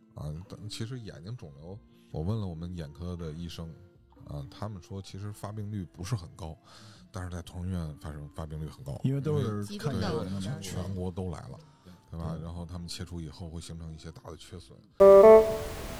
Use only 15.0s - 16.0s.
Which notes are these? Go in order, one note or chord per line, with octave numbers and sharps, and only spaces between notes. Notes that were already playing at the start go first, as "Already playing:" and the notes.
Already playing: G3
A3